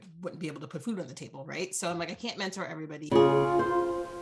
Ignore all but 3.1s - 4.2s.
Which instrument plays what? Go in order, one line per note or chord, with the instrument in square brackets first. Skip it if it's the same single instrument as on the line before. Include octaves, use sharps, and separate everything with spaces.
[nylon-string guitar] C#3 G#4 [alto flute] F4
[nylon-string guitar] C5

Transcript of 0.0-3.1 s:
wouldn't be able to put food on the table, right? So I'm like, I can't mentor everybody.